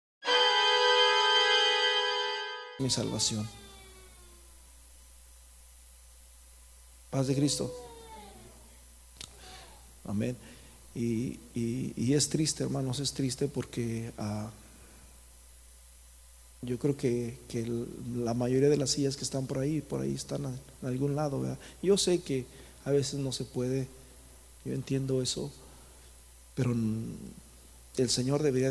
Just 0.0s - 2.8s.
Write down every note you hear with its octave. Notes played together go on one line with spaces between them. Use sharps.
G#4 A4 B4 G6 G#6